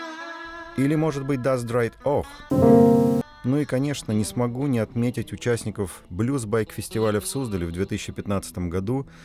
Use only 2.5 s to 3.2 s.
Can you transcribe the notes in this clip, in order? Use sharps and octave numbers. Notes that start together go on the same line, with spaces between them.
G2 D3 C4
A#3